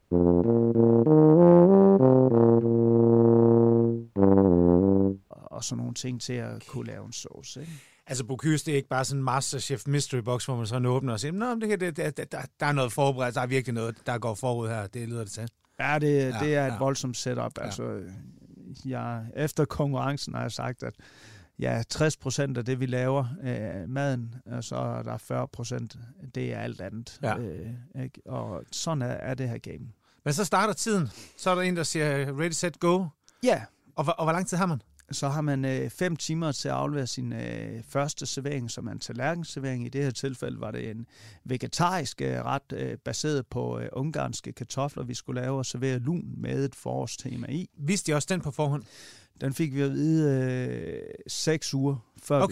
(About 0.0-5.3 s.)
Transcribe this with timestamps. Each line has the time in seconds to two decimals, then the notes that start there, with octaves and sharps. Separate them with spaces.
0.12 F2
0.44 A#2
0.75 A#2
1.06 D#3
1.37 F3
1.68 G3
1.99 C3
2.31 A#2
2.62 A#2
4.17 G2
4.49 F2
4.80 G2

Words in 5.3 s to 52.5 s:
og sådan nogle ting til at kunne lave en sauce. Ikke? Altså Bocuse, det er ikke bare sådan en Masterchef Mystery Box, hvor man så åbner og siger, Nå, det, det, det, der, der er noget forberedt, der er virkelig noget, der går forud her, det lyder det til. Ja, det, ja, det er et ja. voldsomt setup. Ja. Jeg, efter konkurrencen har jeg sagt, at ja, 60 procent af det, vi laver, øh, maden, og så er der 40 procent, det er alt andet. Ja. Øh, ikke? Og sådan er, er det her game. Men så starter tiden. Så er der en, der siger, ready, set, go. Ja. Og, og hvor lang tid har man? Så har man øh, fem timer til at aflevere sin øh, første servering, som er en tallerkenservering. I det her tilfælde var det en vegetarisk øh, ret øh, baseret på øh, ungarske kartofler, vi skulle lave og servere lun med et forårstema i. Vidste I også den på forhånd? Den fik vi at vide øh, seks uger, før okay.